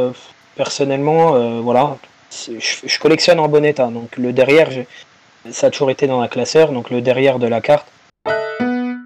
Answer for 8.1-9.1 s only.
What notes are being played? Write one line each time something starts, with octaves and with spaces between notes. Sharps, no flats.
A4 D#5 E5 F#6
B3